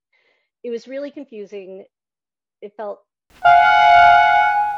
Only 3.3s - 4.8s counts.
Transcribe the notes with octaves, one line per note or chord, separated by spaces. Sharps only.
F5 F#5 G#5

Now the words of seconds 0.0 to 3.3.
it was really confusing. It felt